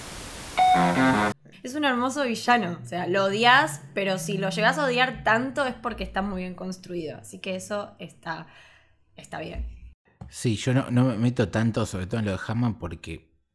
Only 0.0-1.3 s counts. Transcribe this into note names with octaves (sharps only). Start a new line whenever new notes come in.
F#5
F2
C3
G#2